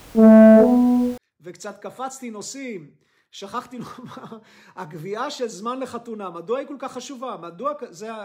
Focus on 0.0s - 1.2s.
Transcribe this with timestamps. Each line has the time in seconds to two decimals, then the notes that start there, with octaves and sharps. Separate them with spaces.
0.16 A3
0.59 B3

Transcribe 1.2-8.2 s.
וקצת קפצתי נושאים. שכחתי לומר, הגבייה של זמן לחתונה, מדוע היא כל כך חשובה? מדוע, זה